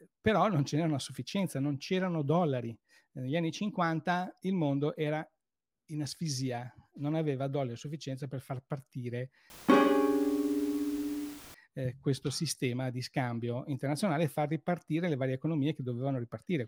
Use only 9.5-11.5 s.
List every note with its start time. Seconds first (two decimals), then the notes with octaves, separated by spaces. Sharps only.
9.70 C#4 D4 G4 G#4 D5